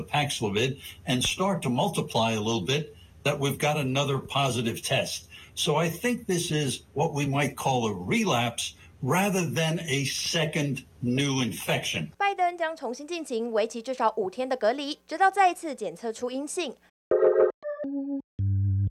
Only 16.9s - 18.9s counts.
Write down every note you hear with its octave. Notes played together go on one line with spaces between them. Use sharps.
F#4 G#4 A4 C5 D#5
D5
C#4
G2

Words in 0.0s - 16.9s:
Paxlovid and start to multiply a little bit, that we've got another positive test. So I think this is what we might call a relapse Rather than a second new infection. 拜登将重新进行为期至少五天的隔离，直到再一次检测出阴性。